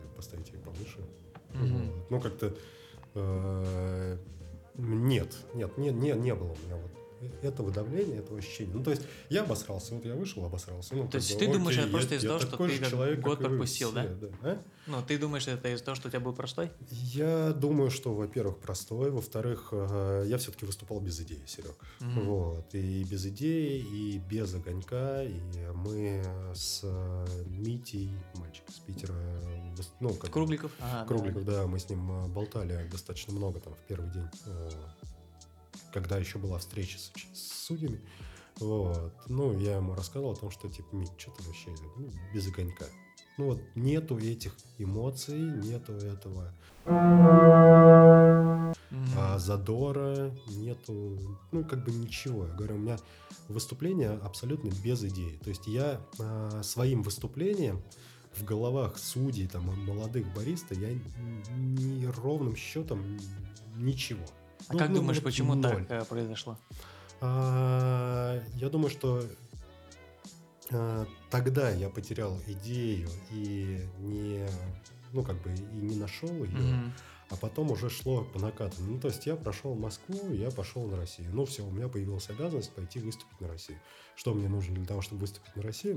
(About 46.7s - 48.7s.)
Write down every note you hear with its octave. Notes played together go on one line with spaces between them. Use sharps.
F3
E3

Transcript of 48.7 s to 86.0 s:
Мгм. а, задора, нету, ну, как бы ничего. Я говорю, у меня выступление абсолютно без идеи. То есть я а, своим выступлением в головах судей, там, молодых бариста, я ни ровным счетом ничего. А Ну, как ну, думаешь, вот почему ноль. так э, произошло? А, я думаю, что а, тогда я потерял идею и не, ну, как бы, и не нашел ее. А потом уже шло по накатанной. Ну, то есть я прошел Москву, я пошел на Россию. Ну, все, у меня появилась обязанность пойти выступить на Россию. Что мне нужно для того, чтобы выступить на Россию?